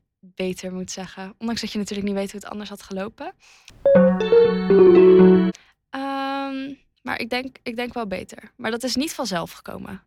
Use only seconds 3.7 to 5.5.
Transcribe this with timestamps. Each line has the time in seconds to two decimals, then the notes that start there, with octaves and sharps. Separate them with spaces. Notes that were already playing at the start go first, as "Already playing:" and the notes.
3.86 C#5
3.95 F#3 C5
4.20 A4
4.32 A#4
4.45 F#3
4.70 F#3 G4
4.79 F#4
4.87 F4
4.95 E4 F#4
5.19 F#3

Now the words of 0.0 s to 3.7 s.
beter moet zeggen. Ondanks dat je natuurlijk niet weet hoe het anders had gelopen.